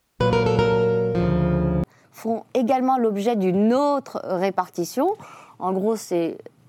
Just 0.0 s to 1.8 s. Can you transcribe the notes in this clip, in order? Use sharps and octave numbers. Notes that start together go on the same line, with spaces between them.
A#2 F#3 B4
A#4
A4
A#4
D2 C#3 F3